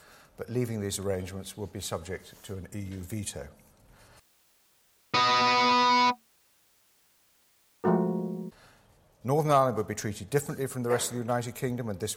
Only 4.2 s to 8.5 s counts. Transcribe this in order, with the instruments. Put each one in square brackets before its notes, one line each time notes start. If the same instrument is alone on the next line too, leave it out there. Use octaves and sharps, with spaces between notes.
[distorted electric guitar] B3 D#5
[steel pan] F3 G#3 A3 F#4 A#4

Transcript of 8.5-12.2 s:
Northern Ireland would be treated differently from the rest of the United Kingdom, and this